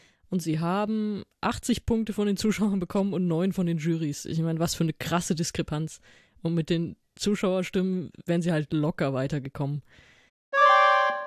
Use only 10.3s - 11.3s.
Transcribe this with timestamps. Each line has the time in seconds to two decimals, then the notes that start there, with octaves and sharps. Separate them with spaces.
10.53 C#5
10.57 D6
10.61 D5
10.65 C6
10.69 G5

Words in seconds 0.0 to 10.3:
Und sie haben 80 Punkte von den Zuschauern bekommen und neun von den Jurys. Ich meine, was für eine krasse Diskrepanz. Und mit den Zuschauerstimmen wären sie halt locker weitergekommen.